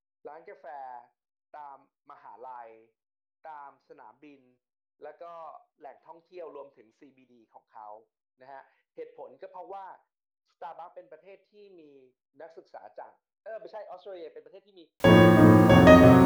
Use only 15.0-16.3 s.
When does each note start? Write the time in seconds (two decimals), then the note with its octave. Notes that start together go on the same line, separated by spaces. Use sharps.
15.04 A2 F3 A#3 D#4 C#5
15.37 A2 F3 A#3 D#4
15.69 F2 C3 F#3 C#5
15.87 D#5
16.03 C3 F#3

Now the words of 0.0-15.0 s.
ร้านกาแฟตามมหาลัยตามสนามบินแล้วก็ แหล่งท่องเที่ยวรวมถึง CBD ของเขา นะฮะเหตุผลก็เพราะว่า Starbucks เป็นประเทศที่มี นักศึกษาจากเออไม่ใช่ออสเตรเลียเป็นประเทศที่มี